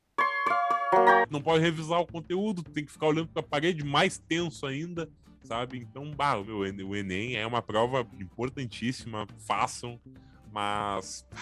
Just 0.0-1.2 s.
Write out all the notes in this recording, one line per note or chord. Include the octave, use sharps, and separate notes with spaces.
C#5 C6
C#5 F5
C#5
F#3 A#3
C#5 G5 A#5